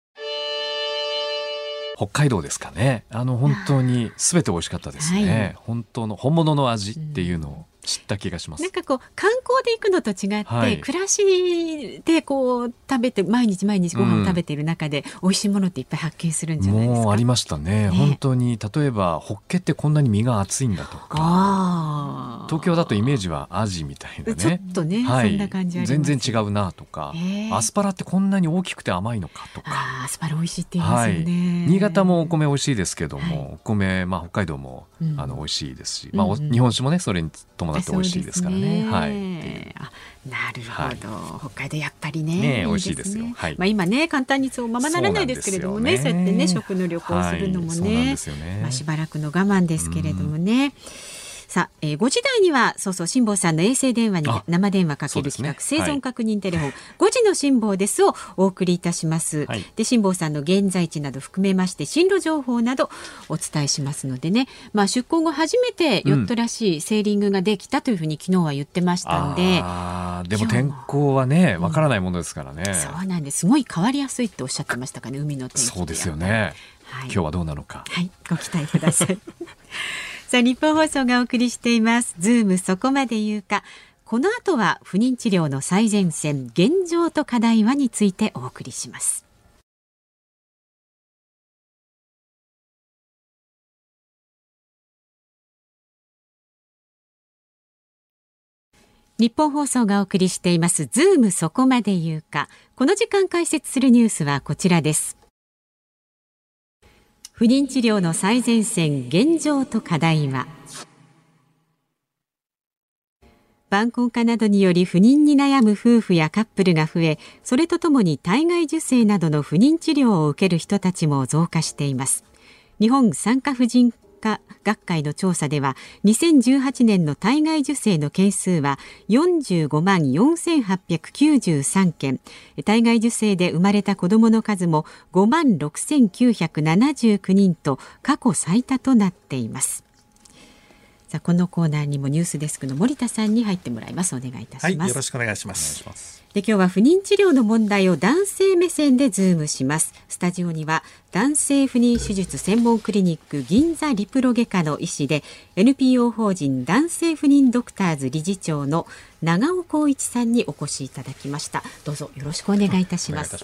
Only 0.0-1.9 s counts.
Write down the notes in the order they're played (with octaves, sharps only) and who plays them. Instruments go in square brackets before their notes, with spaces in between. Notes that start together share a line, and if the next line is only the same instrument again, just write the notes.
[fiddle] A4 D5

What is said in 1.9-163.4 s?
北海道ですかね。あの本当にすべて美味しかったですね、はい、本当の本物の味っていうのを知った気がします。なんかこう観光で行くのと違って、はい、暮らしでこう食べて毎日毎日ご飯を食べている中で、美味しいものっていっぱい発見するんじゃないですか？もうありましたね。ね。本当に例えばホッケってこんなに身が厚いんだとか、東京だとイメージはアジみたいなね。ちょっとね、はい、そんな感じ全然違うなとか、アスパラってこんなに大きくて甘いのかとか。アスパラ美味しいって言いますよね。はい、新潟もお米美味しいですけども、お米まあ北海道も、うん、あの美味しいですし、まあ、うん、日本酒もねそれに伴って美味しいですからね。ね。はい。あなるほど、はい、北海道やっぱりね。ね美味しいですよ。はい、まあ今ね簡単にそうままならないですけれどもね。そうやってね食の旅行するのもね,、まあしばらくの我慢ですけれどもね。さあ、えー、5時台には、そうそう、辛坊さんの衛星電話に生電話かける企画、ね、生存確認テレフォン、はい、5時の辛坊ですをお送りいたします。はい、で、辛坊さんの現在地など含めまして、進路情報などお伝えしますのでね、まあ、出航後初めてヨットらしいセーリングができたというふうに昨日は言ってましたんで。あでも天候はね、わからないものですからね、うん、そうなんです。すごい変わりやすいっておっしゃってましたかね、海の天気そうですよね。はい、今日はどうなのか。はい、ご期待ください。さあニッポン放送がお送りしています。ズームそこまで言うか。この後は不妊治療の最前線現状と課題はについてお送りします。日本放送がお送りしています。ズームそこまで言うか。この時間解説するニュースはこちらです。不妊治療の最前線現状と課題は。晩婚化などにより不妊に悩む夫婦やカップルが増えそれとともに体外受精などの不妊治療を受ける人たちも増加しています。日本産科婦人 科学会の調査では2018年の体外受精の件数は45万4893件。体外受精で生まれた子どもの数も5万6979人と過去最多となっています。さあこのコーナーにもニュースデスクの森田さんに入ってもらいます。お願いいたします、はい、よろしくお願いしますで今日は不妊治療の問題を男性目線でズームします。スタジオには男性不妊手術専門クリニック銀座リプロ外科の医師で NPO 法人男性不妊ドクターズ理事長の 長尾光一さんにお越しいただきました。どうぞよろしくお願いいたします。